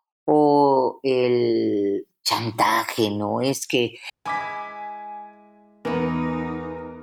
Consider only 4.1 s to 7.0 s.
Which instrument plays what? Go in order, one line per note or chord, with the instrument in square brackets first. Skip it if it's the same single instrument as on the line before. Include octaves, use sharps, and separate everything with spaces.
[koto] G#3 E4 [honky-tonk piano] G#5 D6 B6
[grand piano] E2 [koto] E3 B3 [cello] D#4 [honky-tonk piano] A#4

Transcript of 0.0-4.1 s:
o el chantaje, no es que